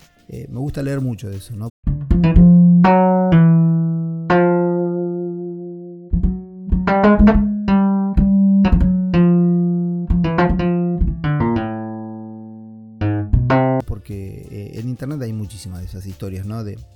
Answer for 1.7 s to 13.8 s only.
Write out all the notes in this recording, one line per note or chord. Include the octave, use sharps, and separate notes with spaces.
D3
F3
E3
F3
F#3
E3
F3
F3
F#3
F#3
G3
G#3
G#3
A3
G#3
G3
G3
F#3
F3
F#3
F3
F3
E3
F3
F#3
F3
F3
E3
D3
A#2
A2
G#2
B2
C3